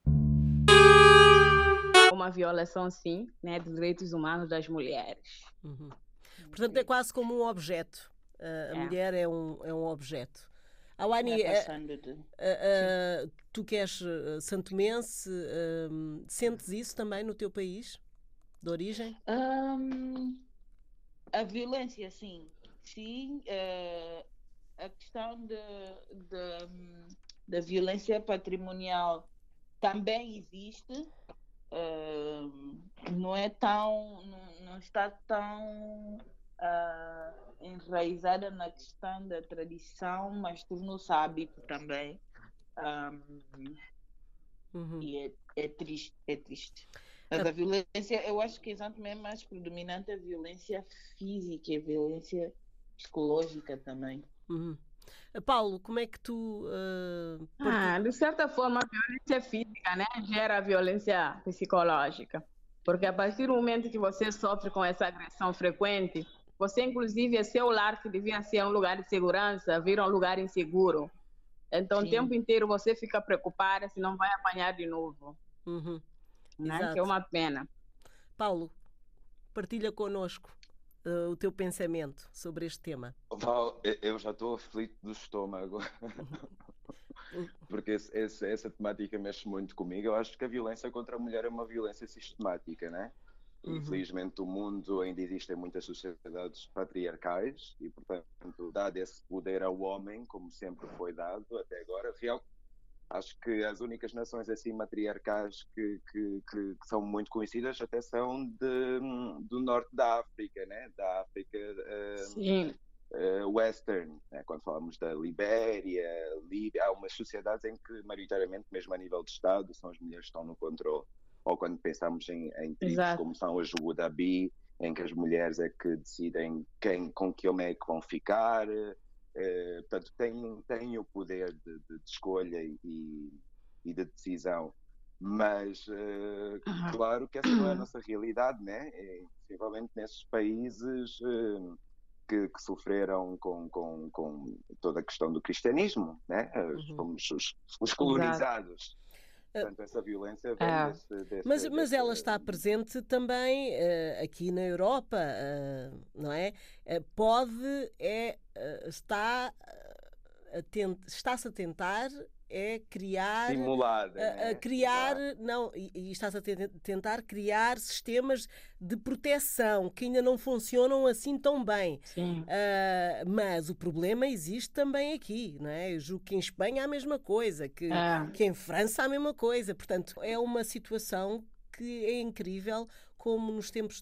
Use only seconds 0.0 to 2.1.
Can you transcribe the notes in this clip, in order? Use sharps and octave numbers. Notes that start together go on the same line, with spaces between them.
D2
G4 G#4
F#4 A4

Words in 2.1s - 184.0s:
uma violação, sim, né, dos direitos humanos das mulheres. Uhum. Portanto, é quase como um objeto. Uh, a é. mulher é um, é um objeto. Awani, é uh, uh, tu que és santomense, sentes isso também no teu país de origem? Um, a violência, sim sim, uh, a questão de, de, da violência patrimonial também existe, uh, não é tão, não, não está tão uh, enraizada na questão da tradição, mas tornou-se hábito também. Um, uhum. E é, é triste, é triste. Mas a violência, eu acho que exatamente mais predominante a violência física, a violência psicológica também. Uhum. Paulo, como é que tu. Uh, ah, de certa forma, a violência física né, gera violência psicológica. Porque a partir do momento que você sofre com essa agressão frequente, você, inclusive, é seu lar que devia ser um lugar de segurança, vira um lugar inseguro. Então, Sim. o tempo inteiro você fica preocupada se não vai apanhar de novo. Uhum. Né? Que é uma pena. Paulo, partilha conosco uh, o teu pensamento sobre este tema. Paulo, eu já estou aflito do estômago. Porque esse, esse, essa temática mexe muito comigo. Eu acho que a violência contra a mulher é uma violência sistemática, né? Uhum. Infelizmente, o mundo ainda existem muitas sociedades patriarcais e, portanto, dado esse poder ao homem, como sempre foi dado até agora, real, acho que as únicas nações assim matriarcais que, que, que, são muito conhecidas até são de, do norte da África, né? Da África. Sim. Uh, western, né? quando falamos da Libéria, Líbia, há umas sociedades em que, maioritariamente, mesmo a nível de Estado, são as mulheres que estão no controle. Ou quando pensamos em, em tribos como são as Wudabi, em que as mulheres é que decidem quem, com que homem é que vão ficar, uh, portanto, têm, têm o poder de, de, de escolha e, e, de decisão. Mas, uh, uhum. claro que essa não é a nossa realidade, né? É, principalmente nesses países uh, que, que sofreram com, com, com, toda a questão do cristianismo, né? Uhum. Fomos os, os colonizados. Portanto, essa violência vem é. desse, desse, mas, desse, mas ela está presente também uh, aqui na Europa, uh, não é? Uh, pode, é, está, está-se a tentar é criar Simulada, a, a né? criar não e, e estás a tentar criar sistemas de proteção que ainda não funcionam assim tão bem. Uh, mas o problema existe também aqui não é? Eu julgo que em Espanha há a mesma coisa que é. que em França há a mesma coisa. Portanto é uma situação que é incrível como nos tempos